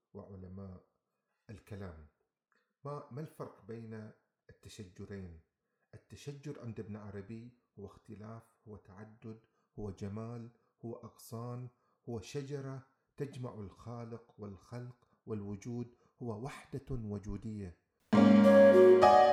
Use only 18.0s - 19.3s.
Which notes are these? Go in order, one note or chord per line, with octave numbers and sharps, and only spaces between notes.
G#2 A#3 C#4
C#5
F#4
D5 D#5 F#5 G#5